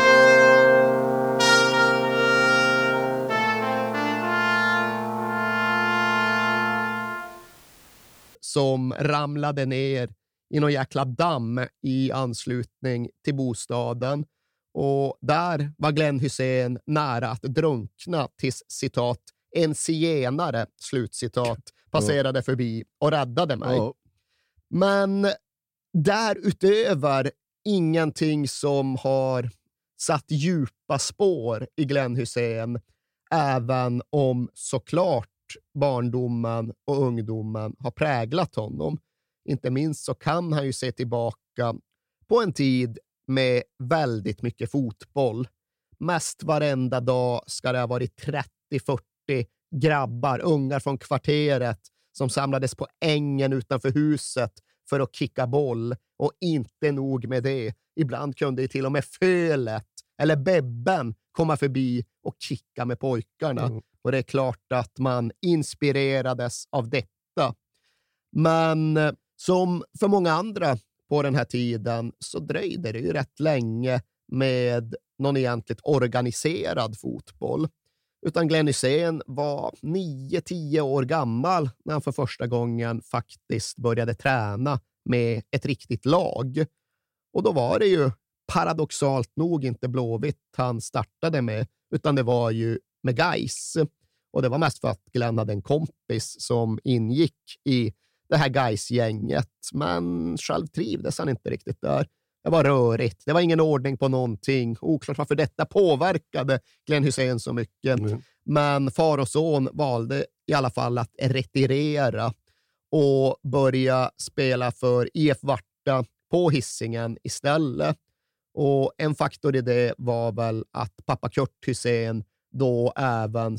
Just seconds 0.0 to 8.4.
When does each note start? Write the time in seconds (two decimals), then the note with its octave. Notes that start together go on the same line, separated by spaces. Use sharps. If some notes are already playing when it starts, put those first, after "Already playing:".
Already playing: C3 D#3 A#3 C5
1.38 A#4
1.70 A#4
2.02 A#4
3.28 A#2 A3 A4
3.60 C4
3.91 D4
4.22 F4
5.18 F4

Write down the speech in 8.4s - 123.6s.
som ramlade ner i någon jäkla damm i anslutning till bostaden. Och där var Glenn Hussein nära att drunkna tills citat en zigenare, slutcitat, passerade förbi och räddade mig. Men därutöver ingenting som har satt djupa spår i Glenn Hussein, även om såklart barndomen och ungdomen har präglat honom. Inte minst så kan han ju se tillbaka på en tid med väldigt mycket fotboll. Mest varenda dag ska det ha varit 30-40 grabbar, ungar från kvarteret, som samlades på ängen utanför huset för att kicka boll. Och inte nog med det. Ibland kunde till och med Fölet eller Bebben komma förbi och kicka med pojkarna. Mm. Och det är klart att man inspirerades av detta. Men eh, som för många andra på den här tiden så dröjde det ju rätt länge med någon egentligt organiserad fotboll. Utan Glenn Hysén var 9-10 år gammal när han för första gången faktiskt började träna med ett riktigt lag. Och då var det ju paradoxalt nog inte Blåvitt han startade med, utan det var ju med Gais. Och det var mest för att Glenn hade en kompis som ingick i det här gais gänget men själv trivdes han inte riktigt där. Det var rörigt. Det var ingen ordning på någonting. Oklart varför detta påverkade Glenn Hussein så mycket. Mm. Men far och son valde i alla fall att retirera och börja spela för IF Varta på hissingen istället. Och En faktor i det var väl att pappa Kurt Hussein då även